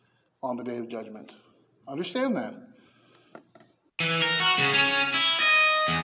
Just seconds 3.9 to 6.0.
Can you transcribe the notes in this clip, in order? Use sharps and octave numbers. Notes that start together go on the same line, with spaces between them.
E3
A#4
F#4
C#3
C#4
E4
D#5
E2